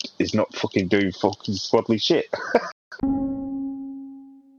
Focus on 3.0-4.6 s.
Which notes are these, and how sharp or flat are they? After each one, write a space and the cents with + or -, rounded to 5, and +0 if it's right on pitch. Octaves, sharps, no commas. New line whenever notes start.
C#4 -35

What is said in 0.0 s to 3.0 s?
is not fucking doing fucking squadly shit.